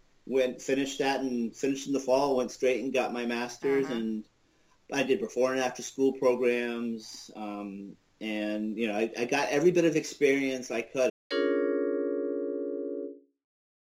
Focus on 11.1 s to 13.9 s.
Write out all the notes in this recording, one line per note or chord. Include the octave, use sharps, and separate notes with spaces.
C#4 D4 F4 G#4 A#4 C#5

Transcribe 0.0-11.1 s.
went finished that and finished in the fall. Went straight and got my master's, Uh-huh. and I did before and after school programs. Um, and you know, I, I got every bit of experience I could.